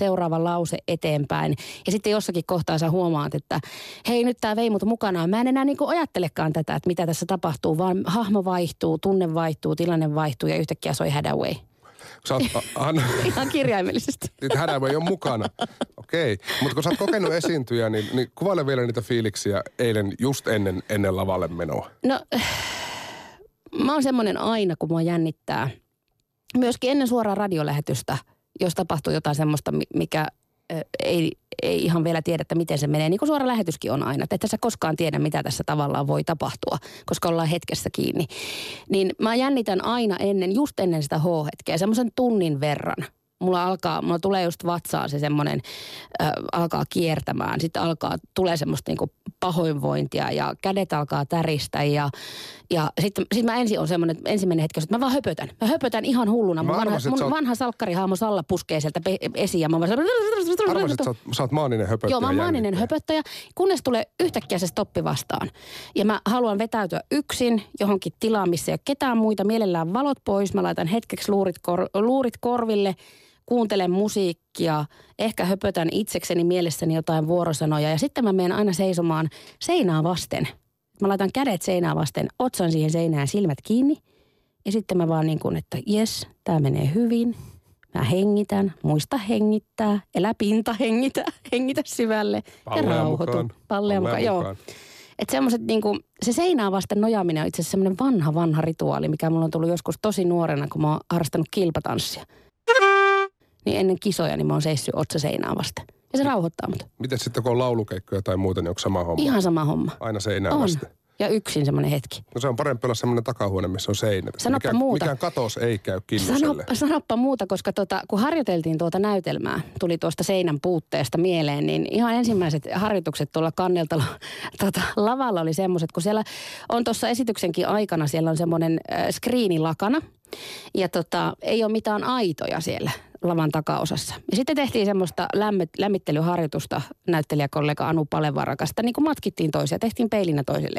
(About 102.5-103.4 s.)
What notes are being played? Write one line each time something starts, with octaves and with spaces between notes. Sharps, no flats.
A#4
C5
G4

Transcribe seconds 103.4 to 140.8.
Niin ennen kisoja, niin mä oon seissyt otsa seinää vasten. Ja se rauhoittaa mut. Miten sitten kun on laulukeikkoja tai muuta, niin onko sama homma? Ihan sama homma. Aina seinää On. vasten. Ja yksin semmoinen hetki. No se on parempi olla semmoinen takahuone, missä on seinät. Sanoppa mikään, muuta. Mikään katos ei käy kinnuselle. Sanoppa, sanoppa muuta, koska tota, kun harjoiteltiin tuota näytelmää, tuli tuosta seinän puutteesta mieleen, niin ihan ensimmäiset harjoitukset tuolla kanneltalo tota, lavalla oli semmoiset, kun siellä on tuossa esityksenkin aikana, siellä on semmoinen äh, skriini lakana, ja tota, ei ole mitään aitoja siellä lavan takaosassa. Ja sitten tehtiin semmoista lämmit, lämmittelyharjoitusta näyttelijäkollega Anu Palevarakasta, niin kuin matkittiin toisia, tehtiin peilinä toisille.